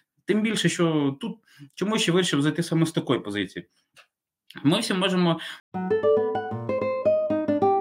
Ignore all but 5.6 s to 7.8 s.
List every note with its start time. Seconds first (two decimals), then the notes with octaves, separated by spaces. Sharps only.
5.74 F#3
5.90 A4
6.03 D5
6.17 B3
6.35 F#5
6.51 A#2
6.69 C5
6.81 C5
7.05 D#5
7.30 D#4
7.48 D4
7.62 G4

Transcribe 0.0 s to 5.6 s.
тим більше, що тут чому ще вирішив зайти саме з такої позиції. Ми всі можемо